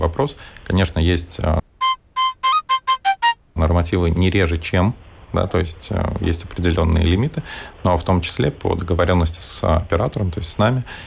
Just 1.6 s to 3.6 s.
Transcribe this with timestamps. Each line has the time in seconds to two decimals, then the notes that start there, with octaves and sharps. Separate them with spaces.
1.81 C6
2.17 C6
2.44 C6
2.52 D#6
2.70 C6
2.88 C6
3.05 G5
3.23 A#5